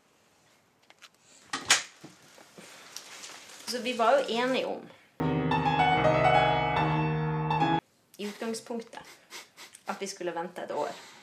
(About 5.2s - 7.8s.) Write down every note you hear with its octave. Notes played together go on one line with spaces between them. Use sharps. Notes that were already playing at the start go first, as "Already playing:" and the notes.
Already playing: E2 C3 D#3
A5
G#5
F#5
C2 C3 D#3
D#5
E5
F#5
G#5
D#2 D#3 A5
A5
C#3 E3 G#5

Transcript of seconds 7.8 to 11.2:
i utgangspunktet at vi skulle vente et år.